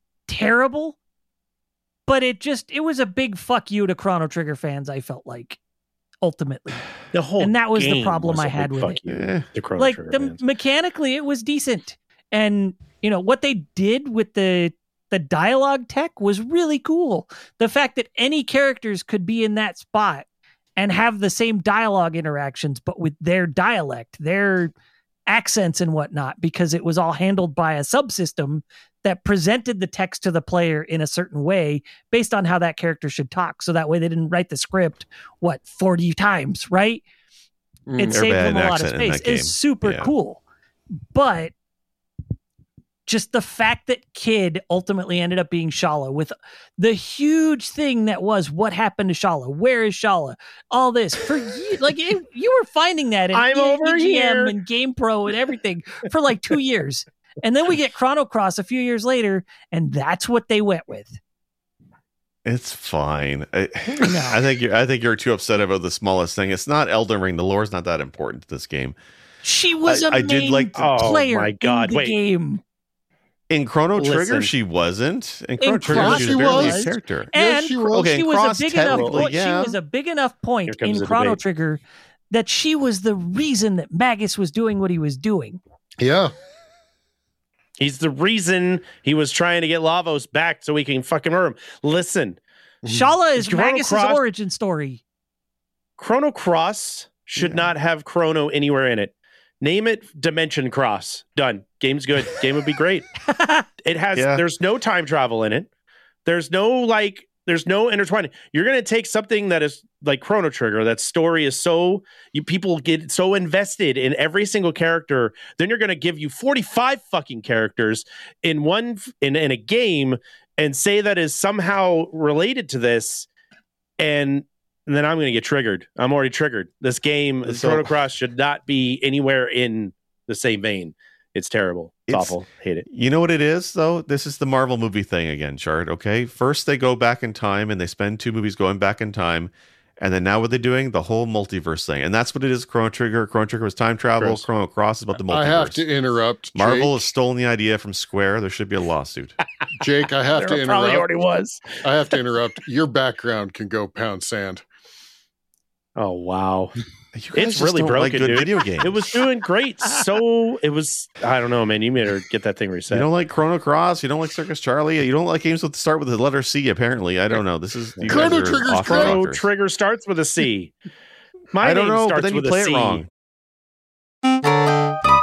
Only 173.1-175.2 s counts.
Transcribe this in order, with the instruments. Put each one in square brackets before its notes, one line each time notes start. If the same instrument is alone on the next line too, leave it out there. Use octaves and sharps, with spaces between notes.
[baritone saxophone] C4
[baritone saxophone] D3 [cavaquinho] A#4 C#5 A5
[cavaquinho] D#5 G5
[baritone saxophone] C#2 [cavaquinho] D5 B5 [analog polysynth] D#6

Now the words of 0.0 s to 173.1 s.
terrible but it just it was a big fuck you to chrono trigger fans i felt like ultimately The whole And that was the problem was I a had with it. You, Eh. the Chrono like the fans. mechanically it was decent and you know what they did with the the dialogue tech was really cool the fact that any characters could be in that spot and have the same dialogue interactions but with their dialect their accents and whatnot because it was all handled by a subsystem that presented the text to the player in a certain way based on how that character should talk so that way they didn't write the script what 40 times right it Mm. saved them a lot of space. It's super Yeah. cool. But just the fact that Kid ultimately ended up being Schala with the huge thing that was what happened to Schala? Where is Schala? All this for ye- like it, you were finding that in I'm E- over EGM here. and Game Pro and everything for like two years. And then we get Chrono Cross a few years later, and that's what they went with. It's fine. I, No. I think you're. I think you're too upset about the smallest thing. It's not Elden Ring. The lore's not that important to this game. She was a I- I main did like to- Oh player my God, in the wait. game. In Chrono Listen. Trigger, she wasn't. In Chrono In Trigger, Cross she she was barely was. a character. Yes, And she was. Okay, she was Cross, a big enough technically, point, yeah. she was a big enough point in Chrono debate. Trigger that she was the reason that Magus was doing what he was doing. Yeah. He's the reason he was trying to get Lavos back so we can fucking murder him. Listen, mm-hmm. Schala is Chrono Magus's Cross- origin story. Chrono Cross should Yeah. not have Chrono anywhere in it. Name it Dimension Cross. Done. Game's good. Game would be great. It has Yeah. there's no time travel in it. There's no like there's no intertwining. You're going to take something that is like Chrono Trigger, that story is so you people get so invested in every single character, then you're going to give you 45 fucking characters in one in in a game and say that is somehow related to this and and then I'm going to get triggered. I'm already triggered. This game, So- Chrono Cross, should not be anywhere in the same vein. It's terrible. It's, It's- awful. Hate it. You know what it is, though? This is the Marvel movie thing again, Chard. Okay. First, they go back in time and they spend two movies going back in time. And then now what they're doing? The whole multiverse thing. And that's what it is Chrono Trigger. Chrono Trigger was time travel. Gross. Chrono Cross is about the multiverse. I have to interrupt. Marvel has stolen the idea from Square. There should be a lawsuit. Jake, I have to There probably already was. I have to interrupt. Your background can go pound sand. Oh wow. You It's just really don't like broken, good dude. video games. It was doing great. So it was I don't know, man. You better get that thing reset. You don't like Chrono Cross. You don't like Circus Charlie. You don't like games that start with the letter C. Apparently, I don't know. This is you Chrono guys are Trigger's off the great. Chrono. Trigger starts with a C. My I don't name know, starts but then you with a play it wrong.